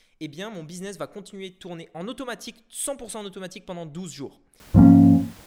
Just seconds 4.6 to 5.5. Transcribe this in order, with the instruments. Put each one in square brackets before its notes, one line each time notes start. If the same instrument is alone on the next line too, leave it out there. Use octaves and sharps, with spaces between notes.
[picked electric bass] G#2 F3 A#3 C#4